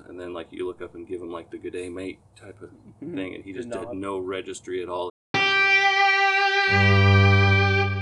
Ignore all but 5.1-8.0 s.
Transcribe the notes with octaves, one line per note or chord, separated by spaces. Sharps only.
G4
G2